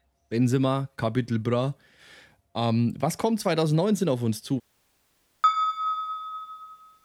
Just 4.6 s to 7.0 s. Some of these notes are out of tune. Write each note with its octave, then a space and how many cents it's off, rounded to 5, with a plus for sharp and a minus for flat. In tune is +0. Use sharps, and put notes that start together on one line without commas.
D#6 +40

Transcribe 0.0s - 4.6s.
Benzema, Kapitel Bra. Ähm, was kommt 2019 auf uns zu?